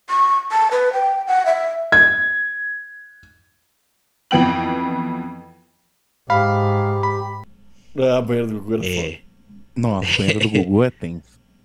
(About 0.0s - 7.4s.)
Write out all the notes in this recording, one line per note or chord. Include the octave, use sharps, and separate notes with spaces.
C#6
A5
B4
G5
F#5
E5
G#6
F2 E3 B3 G5 F#7
G#2 G4 F5 B5
B5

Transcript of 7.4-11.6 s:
É, a banheira do Gugu era é. Foda. Nossa, a banheira do Gugu é tenso.